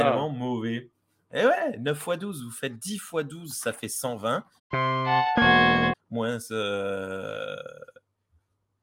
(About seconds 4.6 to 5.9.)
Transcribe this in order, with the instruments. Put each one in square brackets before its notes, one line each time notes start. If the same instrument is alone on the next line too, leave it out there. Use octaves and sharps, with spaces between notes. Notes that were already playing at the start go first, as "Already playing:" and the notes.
[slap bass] C3 [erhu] C6
[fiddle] F#5 A5
[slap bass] E1 A#3 [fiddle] F#4 C5 [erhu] G#6